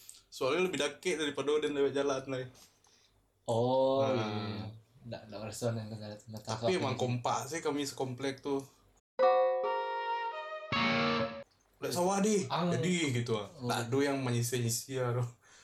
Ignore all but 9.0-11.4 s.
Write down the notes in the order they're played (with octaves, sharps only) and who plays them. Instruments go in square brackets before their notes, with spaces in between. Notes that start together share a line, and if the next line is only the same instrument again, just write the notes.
[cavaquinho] F#4 B5 [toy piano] C5 D6
[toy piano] G#4 [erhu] A#4
[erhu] D#5
[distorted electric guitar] A#3 C#5 [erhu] E6